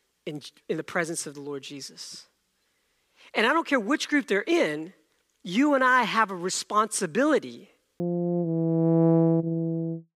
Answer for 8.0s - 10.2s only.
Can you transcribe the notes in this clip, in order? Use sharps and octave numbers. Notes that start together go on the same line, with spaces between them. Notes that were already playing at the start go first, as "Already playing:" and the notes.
Already playing: F3
E3
E3